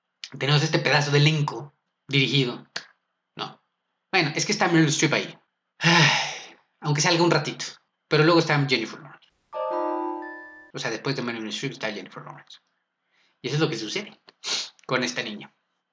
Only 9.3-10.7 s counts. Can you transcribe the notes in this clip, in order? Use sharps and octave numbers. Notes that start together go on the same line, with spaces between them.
C5 D5 D#5 A5 A#5 D6
D#4 F4 G5 A5 B5
A6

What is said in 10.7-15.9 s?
O sea, después de Meryl Streep está Jennifer Lawrence. Y eso es lo que sucede con esta niña.